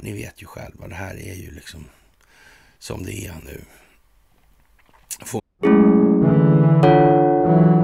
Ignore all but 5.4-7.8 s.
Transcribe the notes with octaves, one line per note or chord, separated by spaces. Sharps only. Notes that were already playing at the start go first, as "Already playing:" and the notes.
F#3 G#3 A3 C#4 E4 G#4
D3 E3
D4 F4 A4 C#5 F#5
E3 F#3